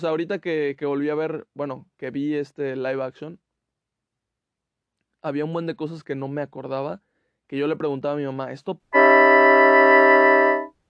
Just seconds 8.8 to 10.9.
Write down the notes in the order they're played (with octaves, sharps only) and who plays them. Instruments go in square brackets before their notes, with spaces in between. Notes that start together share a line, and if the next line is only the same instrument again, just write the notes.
[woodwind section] C#4 D#4 G4 E5 A5 B5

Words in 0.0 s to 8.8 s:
sea, ahorita que, que volví a ver, bueno, que vi este live action, había un buen de cosas que no me acordaba, que yo le preguntaba a mi mamá, ¿esto